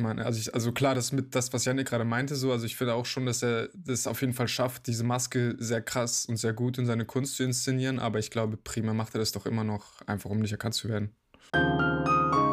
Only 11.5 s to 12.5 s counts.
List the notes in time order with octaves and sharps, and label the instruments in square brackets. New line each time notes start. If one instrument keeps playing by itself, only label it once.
[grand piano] D#2 C#3 F3 C4 G6
F6
D#6
C#3 G#3 D#4 C#6